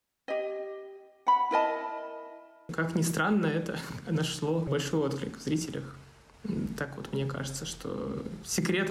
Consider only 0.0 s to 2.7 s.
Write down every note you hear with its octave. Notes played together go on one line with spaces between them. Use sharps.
G4 D#5
F#5 B5
E4 A#4 D#5 A5